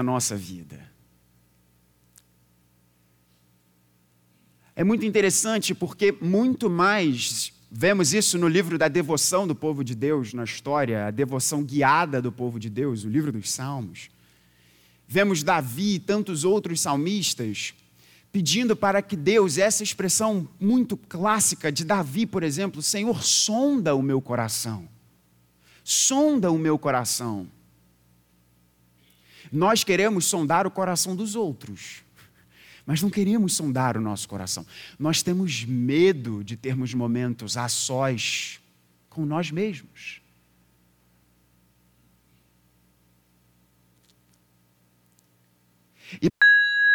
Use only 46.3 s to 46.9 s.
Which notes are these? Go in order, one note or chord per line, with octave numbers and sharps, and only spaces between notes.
G#6